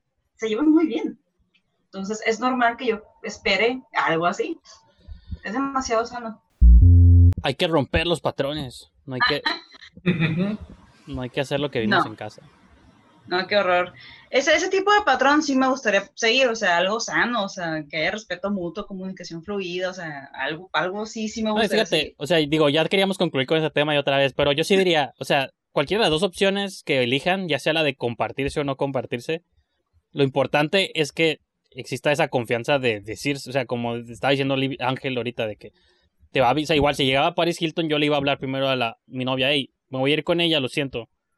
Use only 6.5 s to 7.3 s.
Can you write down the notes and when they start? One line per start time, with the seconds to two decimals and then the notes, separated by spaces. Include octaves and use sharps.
6.62 A#1
6.82 F2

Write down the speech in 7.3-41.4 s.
hay que romper los patrones. No hay que, no hay que hacer lo que vimos No. en casa. No, qué horror. Ese, ese tipo de patrón sí me gustaría seguir, o sea, algo sano, o sea, que haya respeto mutuo, comunicación fluida, o sea, algo, algo sí, sí me No, gustaría fíjate, seguir. o sea, digo, ya queríamos concluir con ese tema y otra vez, pero yo sí diría, o sea, cualquiera de las dos opciones que elijan, ya sea la de compartirse o no compartirse, lo importante es que exista esa confianza de decir, o sea, como estaba diciendo Ángel ahorita, de que te va a avisar, igual si llegaba a Paris Hilton, yo le iba a hablar primero a la, mi novia, hey, me voy a ir con ella, lo siento.